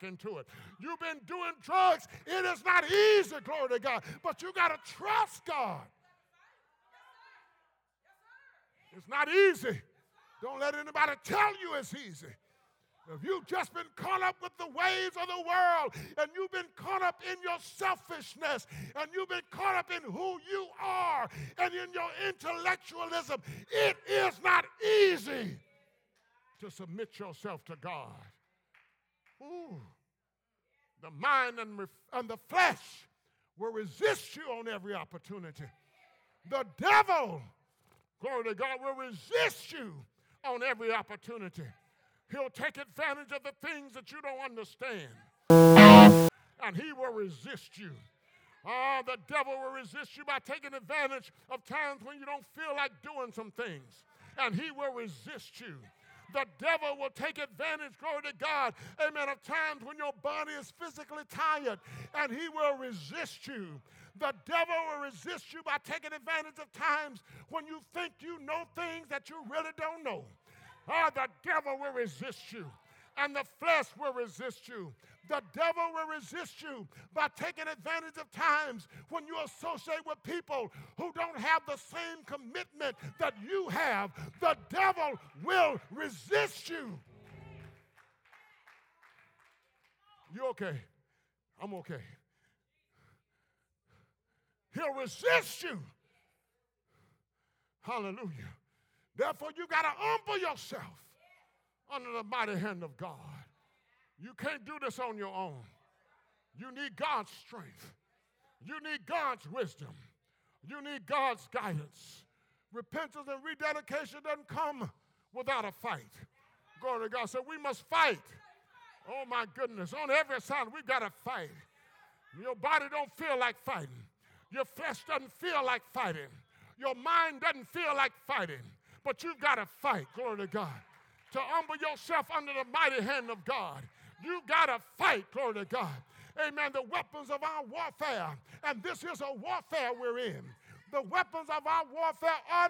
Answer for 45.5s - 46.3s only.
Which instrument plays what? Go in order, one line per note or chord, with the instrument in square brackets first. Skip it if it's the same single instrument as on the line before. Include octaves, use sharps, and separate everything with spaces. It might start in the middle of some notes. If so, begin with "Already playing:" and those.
Already playing: [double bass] E3
[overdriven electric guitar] G#2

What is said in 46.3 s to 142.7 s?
and he will resist you. Oh, the devil will resist you by taking advantage of times when you don't feel like doing some things, and he will resist you. The devil will take advantage, glory to God, amen, of times when your body is physically tired, and he will resist you. The devil will resist you by taking advantage of times when you think you know things that you really don't know. Oh, the devil will resist you and the flesh will resist you. The devil will resist you by taking advantage of times when you associate with people who don't have the same commitment that you have. The devil will resist you. You okay? I'm okay. He'll resist you. Hallelujah. Therefore, you got to humble yourself under the mighty hand of God. You can't do this on your own. You need God's strength. You need God's wisdom. You need God's guidance. Repentance and rededication doesn't come without a fight. Glory to God. So we must fight. Oh my goodness. On every side, we've got to fight. Your body don't feel like fighting. Your flesh doesn't feel like fighting. Your mind doesn't feel like fighting. But you've got to fight. Glory to God to humble yourself under the mighty hand of God. You got to fight, glory to God. Amen. The weapons of our warfare, and this is a warfare we're in. The weapons of our warfare are